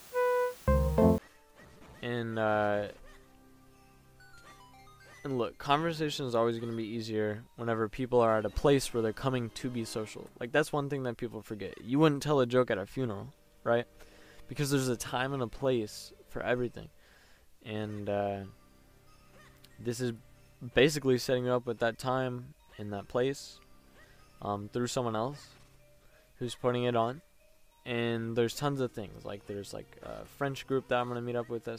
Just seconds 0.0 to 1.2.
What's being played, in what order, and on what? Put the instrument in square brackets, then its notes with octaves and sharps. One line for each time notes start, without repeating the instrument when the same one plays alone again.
[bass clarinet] B4
[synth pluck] C#2 [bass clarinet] D#3 [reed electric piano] C5
[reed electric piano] F2 A3 [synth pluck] C5